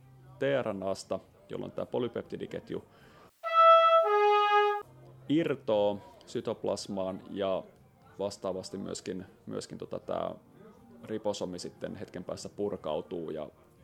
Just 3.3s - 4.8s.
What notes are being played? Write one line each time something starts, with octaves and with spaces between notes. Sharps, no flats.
E5
G#4